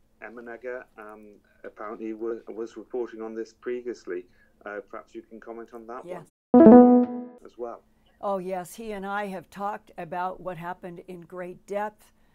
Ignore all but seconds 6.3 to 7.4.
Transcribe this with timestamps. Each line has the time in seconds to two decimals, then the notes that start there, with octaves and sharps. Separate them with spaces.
6.54 B3
6.60 E4
6.66 A3
6.72 B3